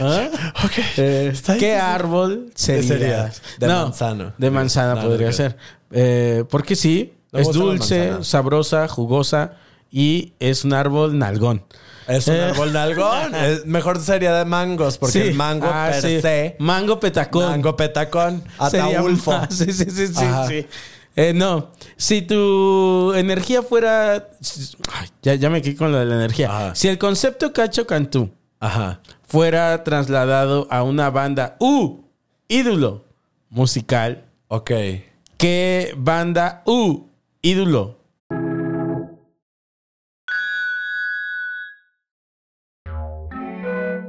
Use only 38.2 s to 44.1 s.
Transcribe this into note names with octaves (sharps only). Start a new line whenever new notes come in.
C3 E3 E4 G#4
F#6 G#6
D#2
F#3 A3 C4
G#3 B4